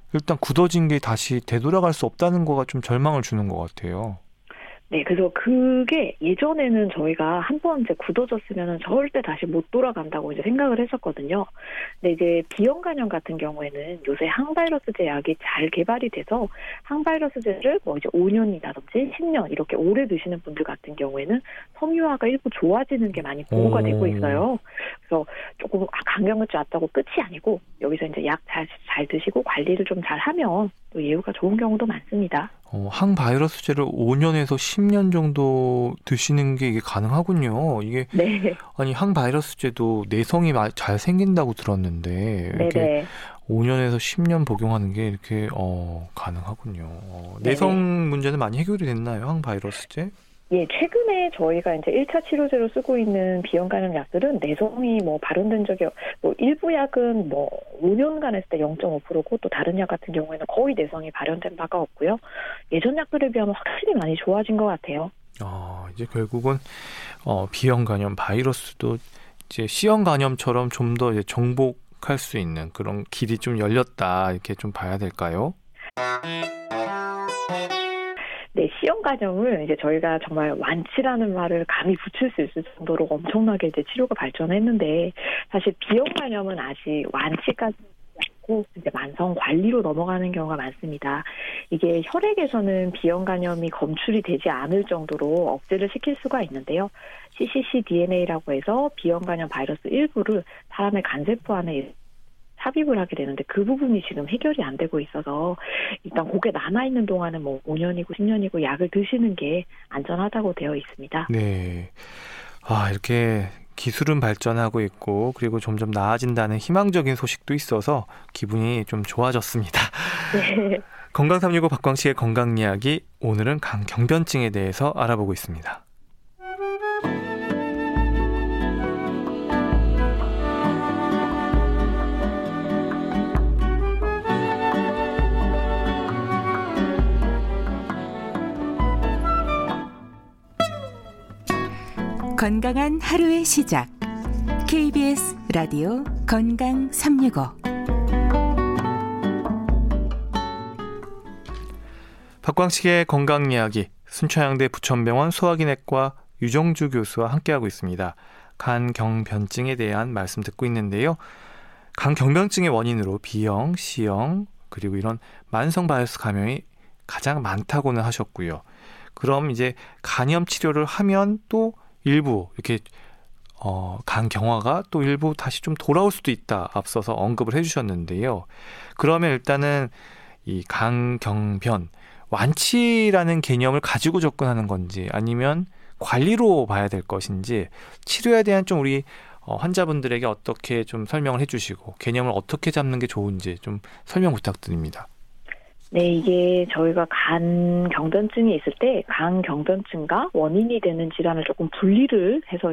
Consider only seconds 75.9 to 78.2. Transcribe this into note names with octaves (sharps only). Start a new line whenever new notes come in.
B2
E3
E5
A2
G3
B4
F3
F#4